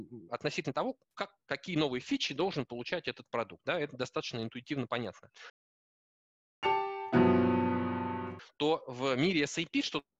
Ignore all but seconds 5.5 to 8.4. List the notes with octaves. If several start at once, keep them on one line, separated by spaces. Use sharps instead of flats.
G4 A5 C#7 F7
G2 B2 F3 F#3 B3 E4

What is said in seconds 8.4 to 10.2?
То в мире SAP, что